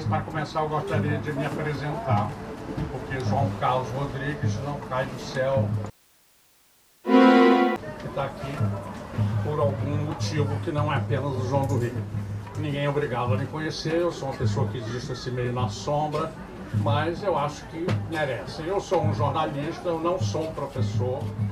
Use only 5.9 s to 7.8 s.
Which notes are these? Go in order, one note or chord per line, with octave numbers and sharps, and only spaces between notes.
A3 A#3 C4 F4 F#4 B4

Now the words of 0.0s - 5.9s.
Para começar, eu gostaria de me apresentar porque João Carlos Rodrigues não cai do céu